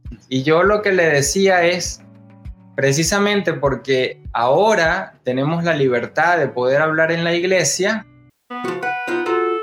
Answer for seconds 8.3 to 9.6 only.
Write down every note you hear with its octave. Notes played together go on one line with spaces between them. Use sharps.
B3
F3 F#4
B4 F#5
B3 D#4 F4
F4 F#4 A4 A#5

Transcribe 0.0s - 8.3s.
Y yo lo que le decía es, precisamente porque ahora tenemos la libertad de poder hablar en la iglesia,